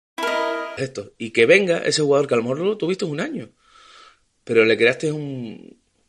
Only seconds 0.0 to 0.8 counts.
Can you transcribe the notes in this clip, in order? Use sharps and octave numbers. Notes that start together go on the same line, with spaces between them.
E4 A#4 D#5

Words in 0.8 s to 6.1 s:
gestos y que venga ese jugador que a lo mejor lo tuviste un año, pero le creaste un,